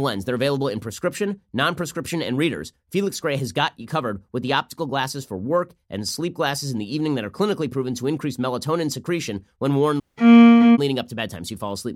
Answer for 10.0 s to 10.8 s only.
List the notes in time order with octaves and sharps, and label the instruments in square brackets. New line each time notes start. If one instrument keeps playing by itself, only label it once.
[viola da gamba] A#3